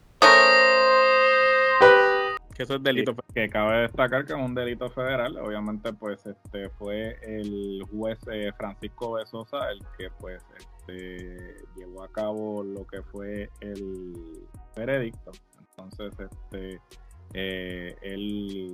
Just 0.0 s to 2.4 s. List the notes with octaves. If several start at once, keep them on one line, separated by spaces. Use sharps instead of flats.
A3 C#4 A#4 C5 D#6 A#6
G4 B4